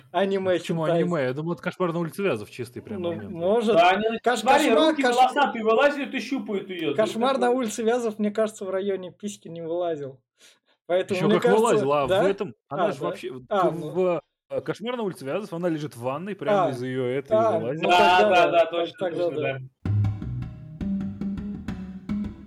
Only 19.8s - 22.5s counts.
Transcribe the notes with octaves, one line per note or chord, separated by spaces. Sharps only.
G#2
D#4
B1
D#3
G3
G1
G3
G#3
D#2
F#3
G#3
E4